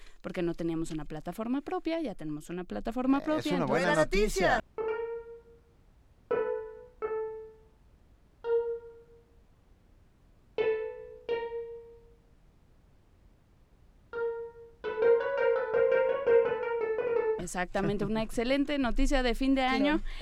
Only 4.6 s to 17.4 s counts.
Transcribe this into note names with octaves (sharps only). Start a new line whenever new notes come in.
A4
A#4
A4 B4
A4
A#4
A4 B4
A#4
A#4
A4 B4
A#4 C5
B4 C#5
A#4 C5
A4 B4
A#4 C5
A#4 C5
B4 C#5
A#4 C5
A4 B4
A#4
A4
B4
A#4
A4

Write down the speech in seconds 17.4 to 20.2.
Exactamente, una excelente noticia de fin de año.